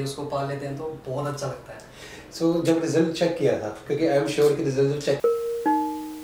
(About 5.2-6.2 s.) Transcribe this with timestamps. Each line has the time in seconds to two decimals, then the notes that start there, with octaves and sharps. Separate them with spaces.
5.24 A#4
5.66 D#4